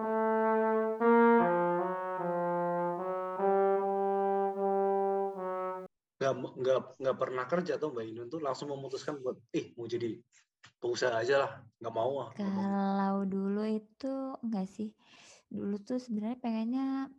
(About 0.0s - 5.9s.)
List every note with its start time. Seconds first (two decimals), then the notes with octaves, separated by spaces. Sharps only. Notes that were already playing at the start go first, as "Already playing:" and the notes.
Already playing: A3
1.01 A#3
1.40 F3
1.79 F#3
2.20 F3
2.98 F#3
3.38 G3
3.78 G3
4.56 G3
5.36 F#3